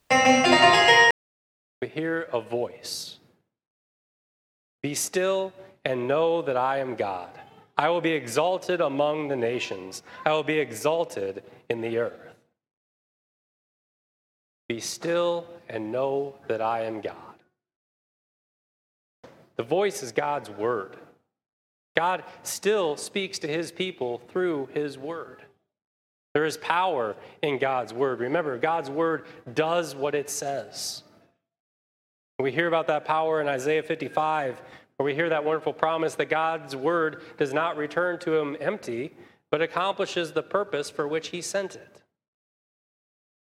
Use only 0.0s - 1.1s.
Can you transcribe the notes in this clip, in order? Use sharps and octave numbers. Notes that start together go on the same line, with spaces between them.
C4
C4
F4
D#4
F4
G#4
A#4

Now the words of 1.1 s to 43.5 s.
We hear a voice Be still and know that I am God. I will be exalted among the nations, I will be exalted in the earth. Be still and know that I am God. The voice is God's word. God still speaks to his people through his word. There is power in God's word. Remember, God's word does what it says. We hear about that power in Isaiah 55, where we hear that wonderful promise that God's word does not return to him empty, but accomplishes the purpose for which he sent it.